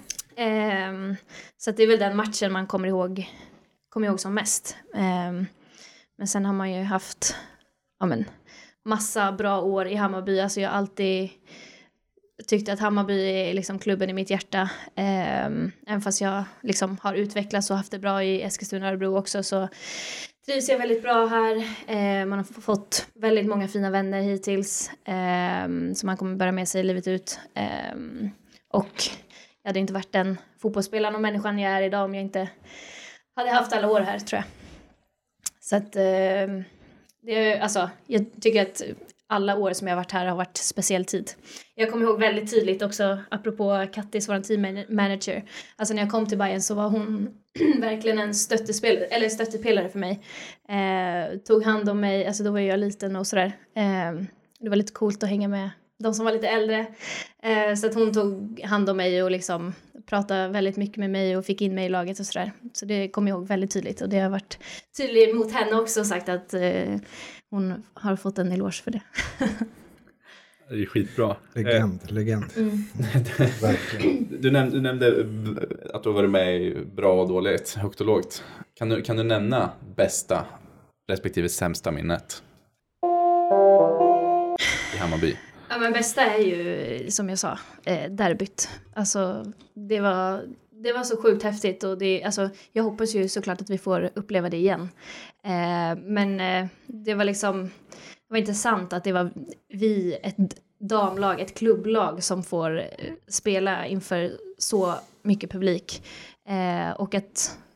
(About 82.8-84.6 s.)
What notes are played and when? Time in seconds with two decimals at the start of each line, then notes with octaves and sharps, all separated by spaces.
83.03 F4
83.51 G3
83.79 E3
84.00 F4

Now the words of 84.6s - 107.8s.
i Hammarby? Ja men bästa är ju som jag sa, eh, derbyt. Alltså det var, det var så sjukt häftigt och det, alltså, jag hoppas ju såklart att vi får uppleva det igen. Eh, men eh, det var liksom, det var intressant att det var vi, ett damlag, ett klubblag som får eh, spela inför så mycket publik. Eh, och att